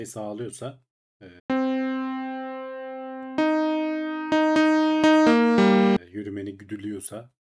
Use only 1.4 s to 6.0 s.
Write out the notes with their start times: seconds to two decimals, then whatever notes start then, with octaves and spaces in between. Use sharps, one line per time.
1.50 C4
3.38 D#4
4.32 D#4
4.56 D#4
5.04 D#4
5.27 A#3
5.58 G3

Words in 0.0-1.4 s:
sağlıyorsa, e,